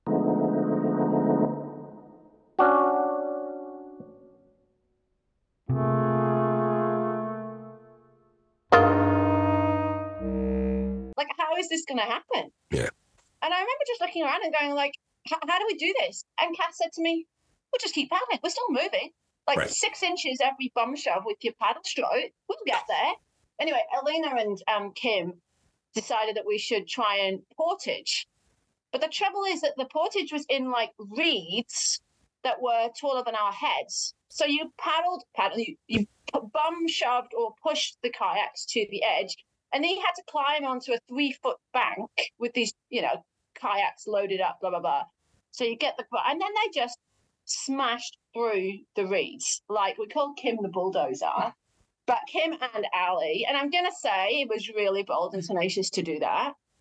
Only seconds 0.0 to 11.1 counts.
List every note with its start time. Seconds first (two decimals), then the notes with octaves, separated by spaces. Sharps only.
0.07 D3 F3 G#3 A3 B3 D#4
2.59 C#4 D4 F#4
5.69 C3 A3 A#3 F4 G#4
8.72 G2 G#3 A#3 D#4 F4
10.18 C2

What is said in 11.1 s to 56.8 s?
Like, how is this going to happen? Yeah. And I remember just looking around and going, like, how do we do this? And Cass said to me, we'll just keep paddling. We're still moving. Like Right. six inches every bum shove with your paddle stroke. We'll get there. Anyway, Alina and um, Kim decided that we should try and portage. But the trouble is that the portage was in like reeds that were taller than our heads. So you paddled, paddled, you, you bum shoved or pushed the kayaks to the edge, and then you had to climb onto a three foot bank with these, you know, kayaks loaded up, blah blah blah. So you get the, and then they just smashed through the reeds. Like we called Kim the bulldozer, but Kim and Ali, and I'm gonna say it was really bold and tenacious to do that.